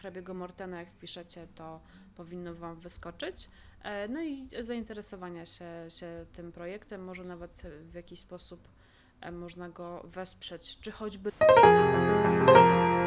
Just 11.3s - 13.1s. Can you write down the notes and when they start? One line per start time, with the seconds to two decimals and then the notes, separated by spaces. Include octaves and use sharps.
11.41 D#5
11.49 C5
11.57 A#4
11.63 F2 G#4
11.78 C3
11.94 F2
12.09 G#3
12.24 F2
12.40 C3
12.48 C5
12.55 F2 A#4
12.71 F3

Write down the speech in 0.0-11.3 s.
hrabiego Mortena, jak wpiszecie, to powinno Wam wyskoczyć. E, No i zainteresowania się, się tym projektem, może nawet w jakiś sposób e, można go wesprzeć, czy choćby